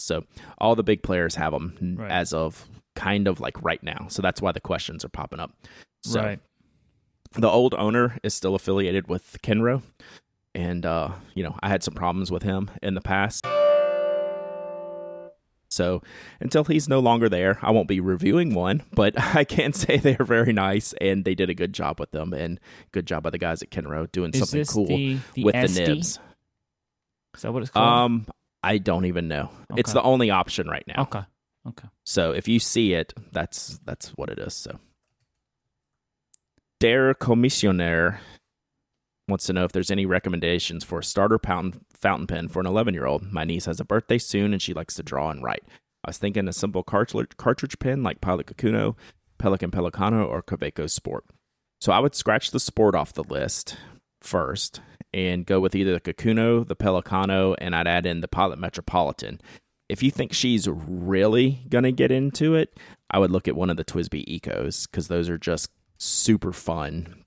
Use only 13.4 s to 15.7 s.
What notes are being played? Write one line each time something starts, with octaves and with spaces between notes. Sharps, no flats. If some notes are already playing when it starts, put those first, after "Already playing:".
F3 G3 C4 D4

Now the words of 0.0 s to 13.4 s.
So all the big players have them right. as of kind of like right now. So that's why the questions are popping up. So right. the old owner is still affiliated with Kenro and uh, you know I had some problems with him in the past.